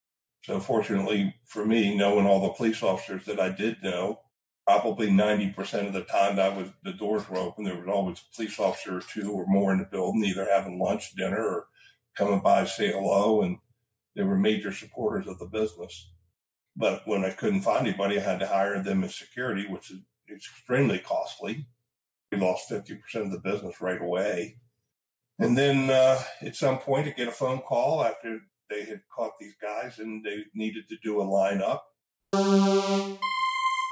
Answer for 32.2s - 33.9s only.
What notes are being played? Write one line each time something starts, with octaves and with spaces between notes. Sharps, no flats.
G3
C6